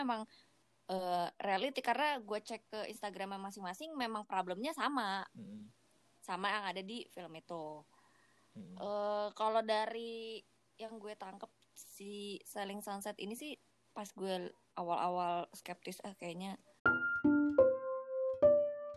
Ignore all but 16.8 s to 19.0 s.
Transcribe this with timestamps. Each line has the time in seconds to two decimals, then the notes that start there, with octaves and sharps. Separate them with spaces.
16.86 F6
17.24 D4
17.58 C5
18.42 D5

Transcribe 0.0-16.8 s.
memang eh, reality karena gue cek ke Instagramnya masing-masing memang problemnya sama Hmm. sama yang ada di film itu Hmm. Eh, kalau dari yang gue tangkep si Selling Sunset ini sih pas gue awal-awal skeptis ah kayaknya